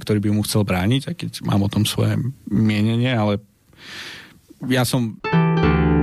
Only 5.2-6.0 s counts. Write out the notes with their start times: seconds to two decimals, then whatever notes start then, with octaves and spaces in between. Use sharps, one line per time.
5.24 A4
5.32 E3 G4
5.57 G4
5.63 D2 A4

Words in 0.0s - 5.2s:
ktorý by mu chcel brániť, aj keď mám o tom svoje mienenie, ale ja som